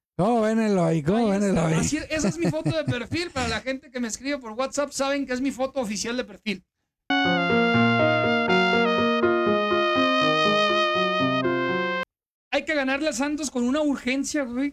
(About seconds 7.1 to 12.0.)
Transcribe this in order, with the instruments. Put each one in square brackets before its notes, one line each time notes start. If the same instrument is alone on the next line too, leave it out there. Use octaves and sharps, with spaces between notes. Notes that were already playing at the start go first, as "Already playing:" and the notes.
Already playing: [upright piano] C#4 [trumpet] F#5
[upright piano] F3
[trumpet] F5
[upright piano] A#3
A#2
D#4
A#3
[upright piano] F#3 [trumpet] F5
[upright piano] A#3
[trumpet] D#5
[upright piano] A#3
[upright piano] F4 [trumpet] D#5
[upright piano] G#3
F4
C4
D#3
G#3
F4
F#3
C3
[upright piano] F4 [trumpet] C5
[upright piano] F#3